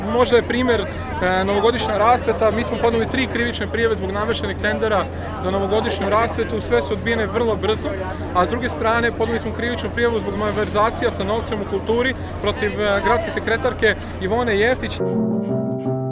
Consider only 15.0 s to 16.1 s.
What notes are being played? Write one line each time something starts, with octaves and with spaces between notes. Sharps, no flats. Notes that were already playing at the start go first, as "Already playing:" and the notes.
Already playing: C3 F#3 A#4
A2
G3
C3
C3
C3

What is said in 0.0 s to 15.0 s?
Možda je primer e, novogodišnja rasveta, mi smo podneli tri krivične prijave zbog navešenih tendera za novogodišnju rasvetu, sve su odbijene vrlo brzo, a s druge strane podneli smo krivičnu prijavu zbog malverzacija sa novcem u kulturi protiv e, gradske sekretarke Ivone Jeftić.